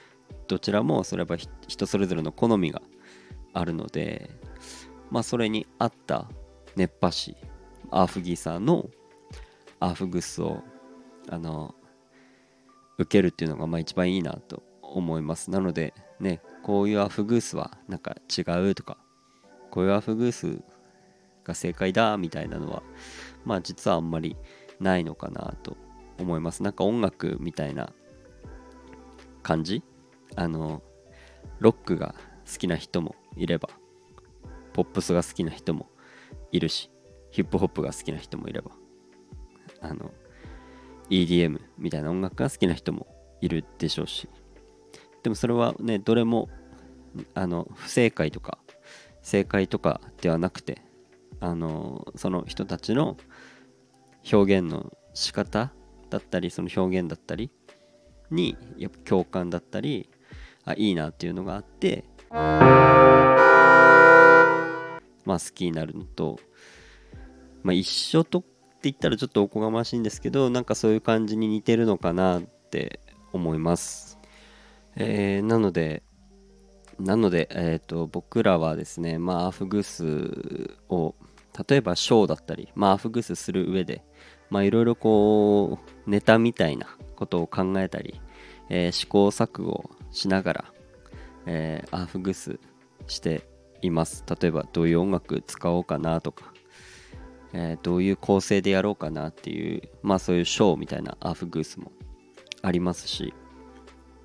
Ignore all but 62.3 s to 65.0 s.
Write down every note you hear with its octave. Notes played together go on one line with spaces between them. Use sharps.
D#2 A#3
C3
E3 A#4 B4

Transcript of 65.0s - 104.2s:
まあ好きになるのとまあ一緒とって言ったらちょっとおこがましいんですけどなんかそういう感じに似てるのかなって思います、えー、なのでなので、えーと、僕らはですね、まあ、アフグースを例えばショーだったり、まあ、アフグスする上でいろいろこうネタみたいなことを考えたり、えー、試行錯誤しながら、えー、アフグスしています。例えばどういう音楽使おうかなとか、えー、どういう構成でやろうかなっていうまあそういうショーみたいなアフグースもありますし